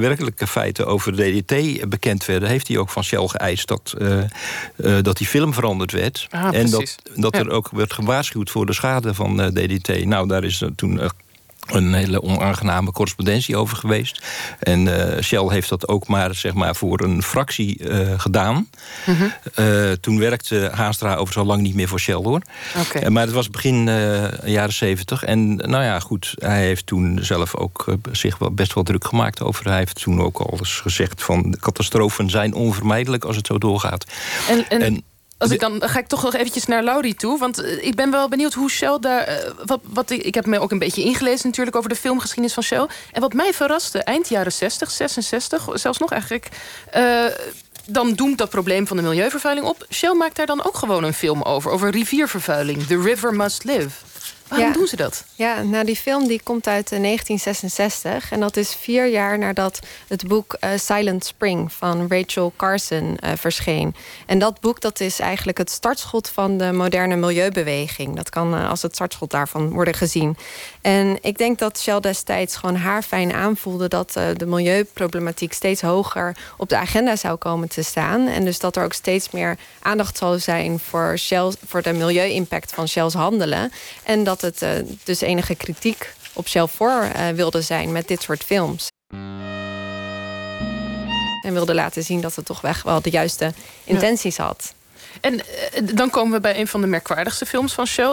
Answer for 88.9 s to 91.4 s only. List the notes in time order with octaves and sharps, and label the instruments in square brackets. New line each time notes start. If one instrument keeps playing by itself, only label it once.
[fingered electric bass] G2
[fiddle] D#5
[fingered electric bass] C2 G#3 A#3
[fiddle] A#5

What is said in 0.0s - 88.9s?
werkelijke feiten over de DDT bekend werden heeft hij ook van Shell geëist dat, uh, uh, dat die film veranderd werd. Ah, en dat, dat er ook werd gewaarschuwd voor de schade van eh, DDT. Nou, daar is toen een hele onaangename correspondentie over geweest. En uh, Shell heeft dat ook maar, zeg maar voor een fractie uh, gedaan. Mm -hmm. uh, toen werkte Haastra overigens al lang niet meer voor Shell hoor. Okay. maar het was begin jaren zeventig. En nou ja, goed, hij heeft toen zelf ook zich wel best wel druk gemaakt over. Hij heeft toen ook al eens gezegd van catastrofen zijn onvermijdelijk als het zo doorgaat. en, en... en als ik dan, dan ga ik toch nog eventjes naar Laurie toe. Want eh, ik ben wel benieuwd hoe Shell daar... Uh, wat, wat, ik heb me ook een beetje ingelezen natuurlijk... over de filmgeschiedenis van Shell. En wat mij verraste, eind jaren 60, 66... zelfs nog eigenlijk... Uh, dan doemt dat probleem van de milieuvervuiling op. Shell maakt daar dan ook gewoon een film over. Over riviervervuiling. The River Must Live. Waarom doen ze dat? Ja, nou die film die komt uit 1966. En dat is vier jaar nadat het boek uh, Silent Spring van Rachel Carson uh, verscheen. En dat boek dat is eigenlijk het startschot van de moderne milieubeweging. Dat kan uh, als het startschot daarvan worden gezien. En ik denk dat Shell destijds gewoon haar fijn aanvoelde... dat de milieuproblematiek steeds hoger op de agenda zou komen te staan. En dus dat er ook steeds meer aandacht zal zijn... voor, Shell, voor de milieu-impact van Shell's handelen. En dat het uh, dus enige kritiek op Shell voor uh, wilde zijn met dit soort films.